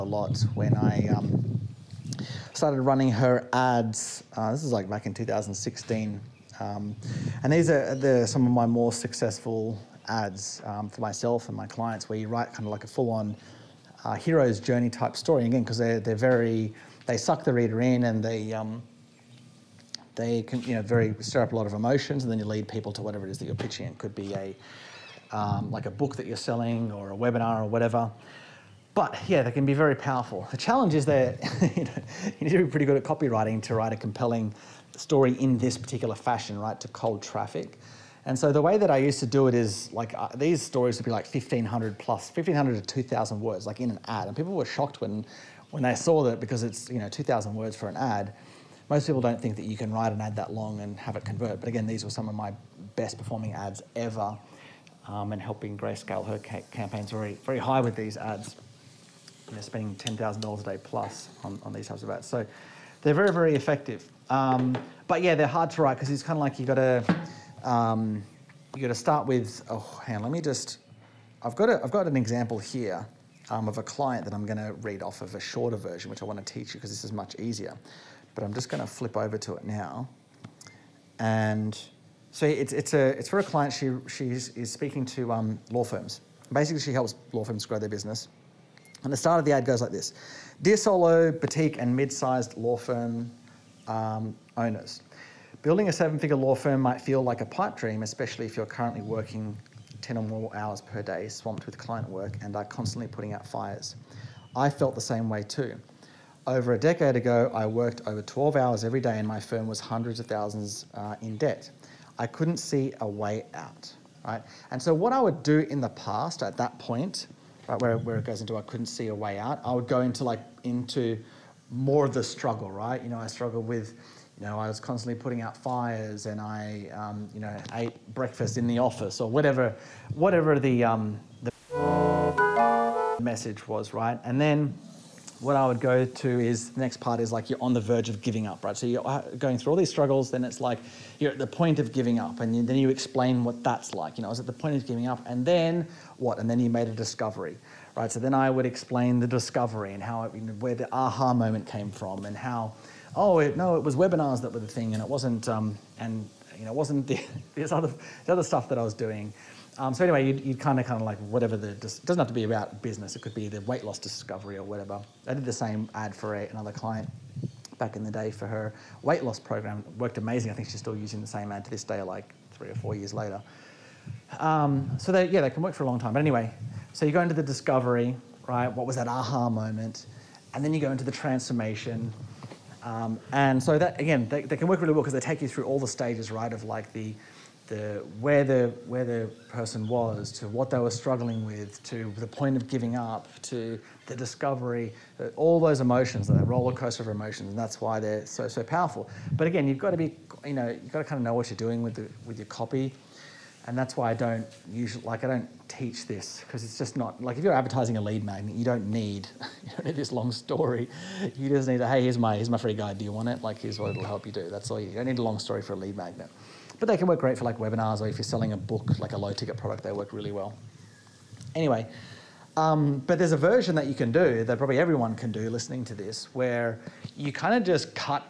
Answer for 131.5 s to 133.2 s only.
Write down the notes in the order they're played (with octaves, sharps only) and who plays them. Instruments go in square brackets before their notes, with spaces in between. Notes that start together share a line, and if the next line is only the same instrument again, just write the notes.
[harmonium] F2 D3 B4
[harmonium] G#4 [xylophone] B5 F#6
[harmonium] A#3 D5 [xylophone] F5 G#5
[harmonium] A4 B4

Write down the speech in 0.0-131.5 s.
a lot when I um, started running her ads. Uh, this is like back in 2016. Um, and these are the, some of my more successful ads um, for myself and my clients where you write kind of like a full on uh, hero's journey type story. Again because they're, they're very they suck the reader in and they um, they can you know very stir up a lot of emotions and then you lead people to whatever it is that you're pitching. It could be a um, like a book that you're selling or a webinar or whatever. But yeah they can be very powerful. The challenge is that you, know, you need to be pretty good at copywriting to write a compelling story in this particular fashion right to cold traffic and so the way that I used to do it is like uh, these stories would be like 1500 plus, 1500 to 2000 words, like in an ad. And people were shocked when, when they saw that because it's, you know, 2000 words for an ad. Most people don't think that you can write an ad that long and have it convert. But again, these were some of my best performing ads ever um, and helping Grace scale her ca- campaigns very, very high with these ads. You know, spending $10,000 a day plus on, on these types of ads. So they're very, very effective. Um, but yeah, they're hard to write because it's kind of like you got to, um, you got to start with, oh, hang on, let me just, I've got, a, I've got an example here um, of a client that I'm going to read off of a shorter version, which I want to teach you because this is much easier. But I'm just going to flip over to it now. And so it's, it's, a, it's for a client, she, she is, is speaking to um, law firms. Basically, she helps law firms grow their business. And the start of the ad goes like this Dear solo, boutique, and mid sized law firm um, owners, Building a seven figure law firm might feel like a pipe dream, especially if you're currently working 10 or more hours per day, swamped with client work, and are constantly putting out fires. I felt the same way too. Over a decade ago, I worked over 12 hours every day, and my firm was hundreds of thousands uh, in debt. I couldn't see a way out, right? And so, what I would do in the past at that point, right, where, where it goes into I couldn't see a way out, I would go into like into more of the struggle, right? You know, I struggled with you know, I was constantly putting out fires, and I, um, you know, ate breakfast in the office or whatever, whatever the um, the